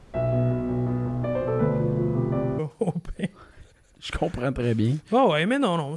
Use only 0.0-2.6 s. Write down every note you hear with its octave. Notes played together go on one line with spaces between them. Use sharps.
B1 E5
B2
B2
B1
B2
B1
B2 D5
C5
B2
A4
D2 B4
F3
F3
C3
C3 D5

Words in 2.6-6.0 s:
au pain. Je comprends très bien. Ah ouais, mais non, non.